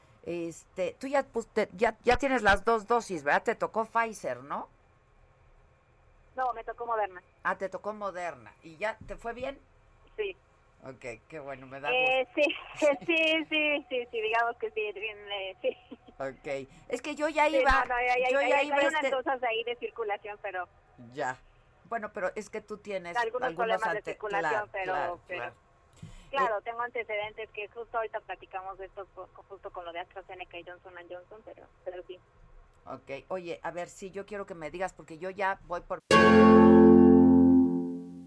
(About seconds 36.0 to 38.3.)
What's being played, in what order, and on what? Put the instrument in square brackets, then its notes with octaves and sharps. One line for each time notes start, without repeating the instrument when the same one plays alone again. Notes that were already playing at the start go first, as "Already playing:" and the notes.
[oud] F2 A3 C#5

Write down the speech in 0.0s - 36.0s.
Este, tú ya, pues, ya, ya tienes las dos dosis, ¿verdad? Te tocó Pfizer, ¿no? No, me tocó Moderna. Ah, te tocó Moderna. ¿Y ya te fue bien? Sí. Ok, qué bueno, me da eh, sí, sí, sí, sí, sí, digamos que sí, eh, sí. Ok, es que yo ya iba, yo ya iba hay unas este cosas ahí de circulación, pero... Ya, bueno, pero es que tú tienes algunos, problemas de circulación, pero... pero... Claro, tengo antecedentes que justo ahorita platicamos de esto justo con lo de AstraZeneca y Johnson Johnson, pero, pero sí. Ok, oye, a ver, si yo quiero que me digas, porque yo ya voy por